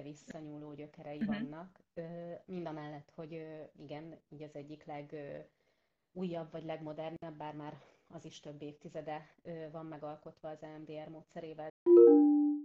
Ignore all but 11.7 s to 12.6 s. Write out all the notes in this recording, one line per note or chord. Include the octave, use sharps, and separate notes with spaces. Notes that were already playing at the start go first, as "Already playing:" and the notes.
F4
A#4
D4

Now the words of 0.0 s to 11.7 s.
visszanyúló gyökerei uh-huh. vannak, mind a mellett, hogy igen, így az egyik legújabb vagy legmodernebb, bár már az is több évtizede van megalkotva az EMDR módszerével,